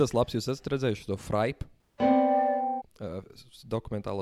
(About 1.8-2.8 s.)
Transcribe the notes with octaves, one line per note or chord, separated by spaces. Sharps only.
B3 C4 D5 G5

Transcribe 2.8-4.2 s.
Uh, dokumentālo